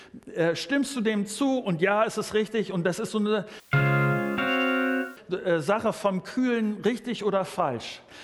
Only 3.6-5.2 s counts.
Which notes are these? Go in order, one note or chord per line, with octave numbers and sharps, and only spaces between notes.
C#3 G#3 C#4 F4 C5 F5
C4 F#4 C#5 F5